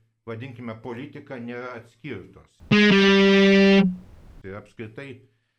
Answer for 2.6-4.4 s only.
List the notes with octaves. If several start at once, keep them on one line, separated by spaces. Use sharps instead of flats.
G#3
G3